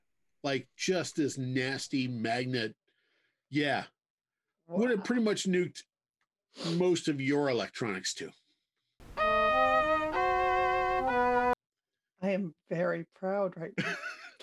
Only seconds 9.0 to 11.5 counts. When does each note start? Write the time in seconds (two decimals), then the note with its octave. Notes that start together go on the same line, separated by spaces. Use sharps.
9.17 A3 D#5
9.50 C4
9.81 D#4
10.13 F#4 C5
10.98 C4
11.08 B3 B4